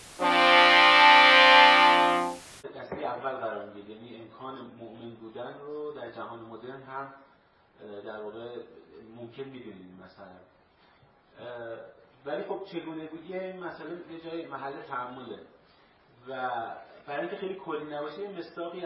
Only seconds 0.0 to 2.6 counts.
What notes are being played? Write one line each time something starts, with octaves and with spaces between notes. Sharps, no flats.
F3 C4 D4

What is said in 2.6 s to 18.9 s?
دسته اول قرار می‌گیرید یعنی امکان مؤمن بودن رو در جهان مدرن هم در واقع ممکن می‌دونید مثلا. ولی خب چگونه بودی؟ این مسئله یه جای محل تعمله. و برای اینکه خیلی کلی نباشه مستاقی